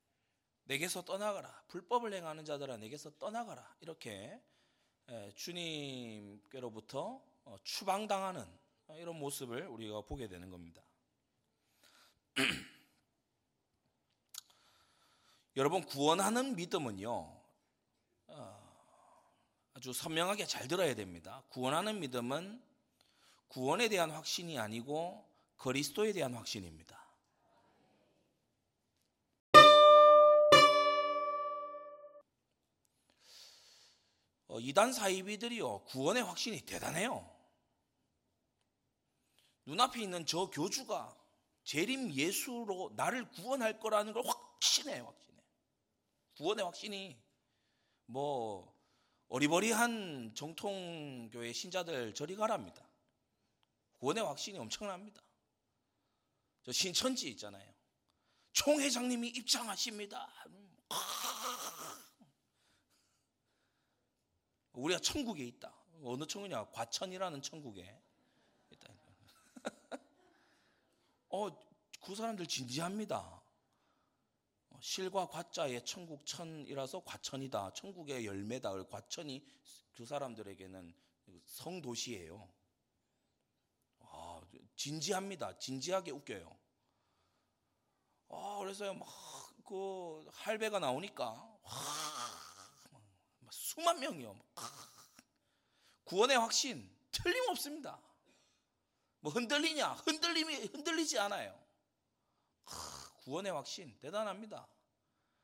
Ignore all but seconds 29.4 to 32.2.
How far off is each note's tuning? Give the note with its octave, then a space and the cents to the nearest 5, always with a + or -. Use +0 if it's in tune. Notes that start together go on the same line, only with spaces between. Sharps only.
D5 +30
D5 -20